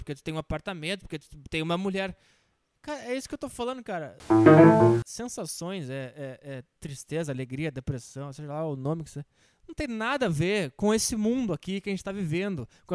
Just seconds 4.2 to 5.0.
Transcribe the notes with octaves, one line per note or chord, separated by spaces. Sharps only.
A2
A2 D#3 D#4
E3 E4
A3
A#2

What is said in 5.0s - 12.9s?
Sensações, é, é, é tristeza, alegria, depressão, seja lá o nome que você. Não tem nada a ver com esse mundo aqui que a gente tá vivendo, com